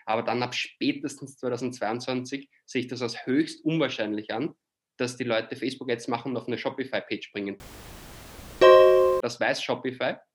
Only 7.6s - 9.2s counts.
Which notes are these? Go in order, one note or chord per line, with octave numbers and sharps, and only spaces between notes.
F#4 C5 D#5 C6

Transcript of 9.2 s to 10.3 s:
Das weiß Shopify.